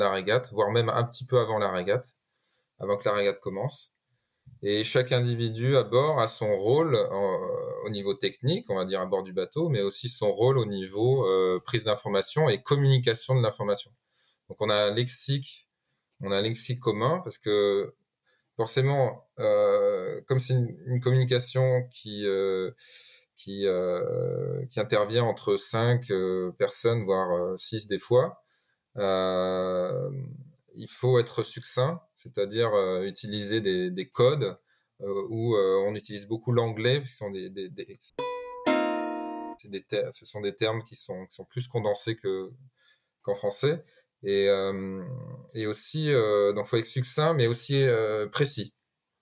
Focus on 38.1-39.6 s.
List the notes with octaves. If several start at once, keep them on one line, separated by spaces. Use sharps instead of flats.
B4
A#3 C4 D#4 F4